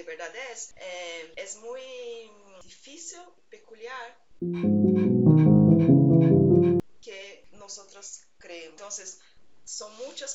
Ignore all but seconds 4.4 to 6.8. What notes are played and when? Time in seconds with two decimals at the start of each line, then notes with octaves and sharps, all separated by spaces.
4.41 F3
4.63 G#2
4.84 F#3
5.05 B2
5.26 D#3
5.46 G#2
5.68 E3
5.88 C#3
6.10 E3
6.30 G2
6.50 F3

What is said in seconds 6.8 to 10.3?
que nós creemos. Então, são muitas